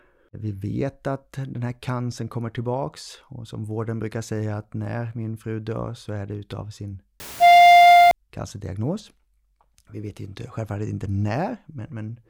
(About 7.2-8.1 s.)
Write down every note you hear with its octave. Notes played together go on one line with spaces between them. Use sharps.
F5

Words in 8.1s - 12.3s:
cancerdiagnos. Vi vet inte, självfallet inte när, men, men...